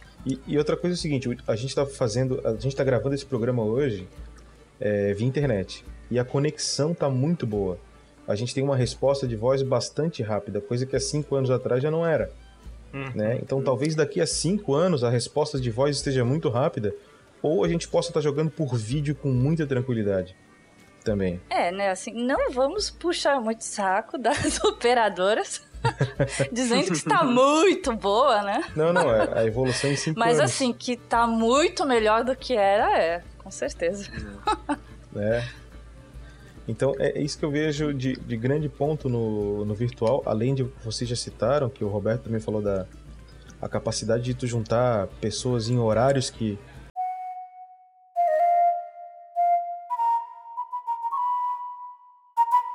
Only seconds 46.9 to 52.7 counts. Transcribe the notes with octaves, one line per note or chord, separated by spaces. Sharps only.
F#5
F5
D#5
F5
F5
B5
A#5
B5
B5
A#5
A#5
C#6
B5
A#5
B5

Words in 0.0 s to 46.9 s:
E, e outra coisa é o seguinte, a gente tá fazendo, a gente tá gravando esse programa hoje é, via internet e a conexão tá muito boa. A gente tem uma resposta de voz bastante rápida, coisa que há cinco anos atrás já não era, Hum. né? Então talvez daqui a cinco anos a resposta de voz esteja muito rápida ou a gente possa estar jogando por vídeo com muita tranquilidade também. É, né? Assim, não vamos puxar muito saco das operadoras. dizendo que está muito boa, né? Não, não, é a evolução em cinco Mas anos. assim, que tá muito melhor do que era, é, com certeza. né? Então é isso que eu vejo de, de grande ponto no, no virtual, além de vocês já citaram, que o Roberto também falou da a capacidade de tu juntar pessoas em horários que.